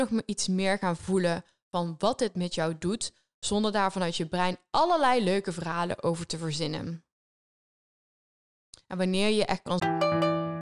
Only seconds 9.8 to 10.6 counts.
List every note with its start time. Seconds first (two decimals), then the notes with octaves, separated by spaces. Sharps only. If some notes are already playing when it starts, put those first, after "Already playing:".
9.81 E3 G4
10.01 D5
10.12 E3
10.22 D5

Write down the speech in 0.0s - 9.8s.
nog iets meer gaan voelen van wat dit met jou doet, zonder daar vanuit je brein allerlei leuke verhalen over te verzinnen? En wanneer je echt kan